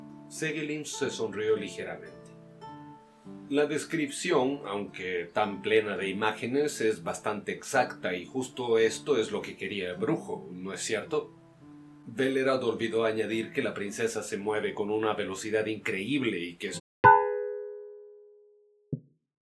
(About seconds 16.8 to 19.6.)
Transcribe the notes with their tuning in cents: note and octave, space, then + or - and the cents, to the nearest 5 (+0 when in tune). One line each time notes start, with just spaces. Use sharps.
G#4 +0 B4 +5 A5 +35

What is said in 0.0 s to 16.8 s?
Segelin se sonrió ligeramente. La descripción, aunque tan plena de imágenes, es bastante exacta y justo esto es lo que quería el brujo, ¿no es cierto? Bellerad olvidó añadir que la princesa se mueve con una velocidad increíble y que es